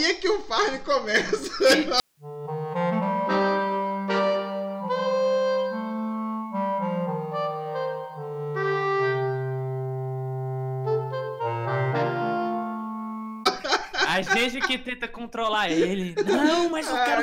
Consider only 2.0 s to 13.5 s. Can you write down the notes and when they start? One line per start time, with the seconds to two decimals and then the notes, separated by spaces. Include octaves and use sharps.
2.20 D3
2.47 D#3
2.74 F3
2.91 A3
3.01 G3
3.28 G3 C4 D#4 G4
4.09 G3 G4 A#4 D5
4.82 F3
4.90 G3 C5
5.71 A3
6.52 G3
6.80 F3
7.07 D#3
7.33 D5
7.75 C5
8.15 D3
8.56 G4
8.96 C3
10.86 A4
11.12 C5
11.39 A#2 A#4
11.66 C3 G4
11.93 D#3 A#3 D4 F4
12.20 A3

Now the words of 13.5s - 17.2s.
A gente que tenta controlar ele. Não, mas eu quero